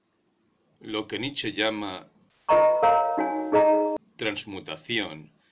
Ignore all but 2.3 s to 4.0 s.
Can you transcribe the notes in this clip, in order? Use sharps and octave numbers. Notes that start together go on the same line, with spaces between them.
F4 B4 D#5 A#5 C#6
A#4 C#5 F5 A#5
D#4 F#4 C#5 G#5
D#4 G#4 D#5 A#5